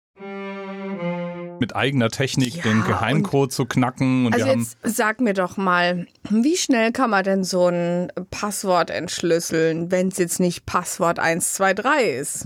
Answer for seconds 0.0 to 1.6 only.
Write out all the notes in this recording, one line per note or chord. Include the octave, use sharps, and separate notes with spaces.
G3
F3